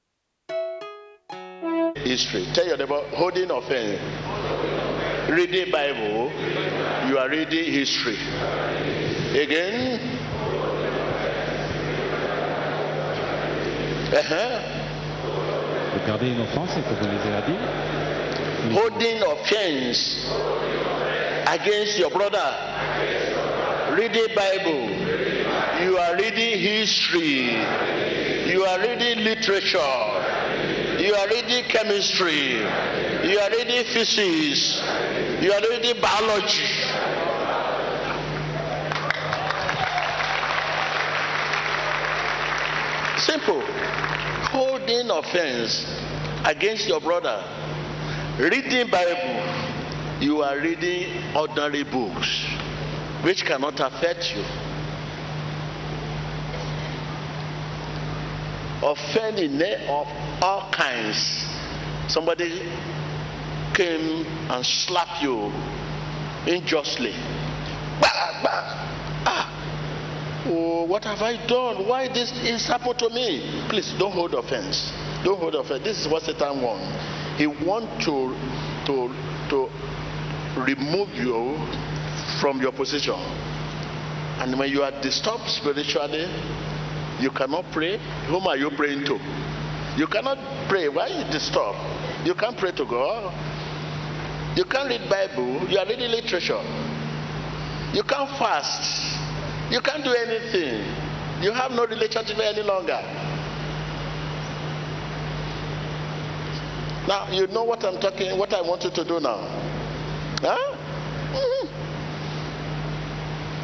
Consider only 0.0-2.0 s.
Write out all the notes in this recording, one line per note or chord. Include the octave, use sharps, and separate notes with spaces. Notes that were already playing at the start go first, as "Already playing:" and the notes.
F#4 E5
G#4
F#3 G#5
E4